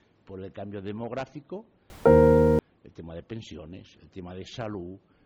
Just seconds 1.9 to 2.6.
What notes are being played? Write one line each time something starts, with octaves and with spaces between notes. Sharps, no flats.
D#2 A#4 C5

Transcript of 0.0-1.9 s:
por el cambio demográfico,